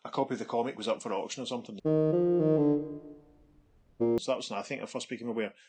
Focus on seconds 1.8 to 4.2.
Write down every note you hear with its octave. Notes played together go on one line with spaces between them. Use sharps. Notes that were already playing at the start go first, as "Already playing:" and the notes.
D#3
F3
D#3
D3
A#2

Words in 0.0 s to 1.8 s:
a copy of the comic was up for auction or something.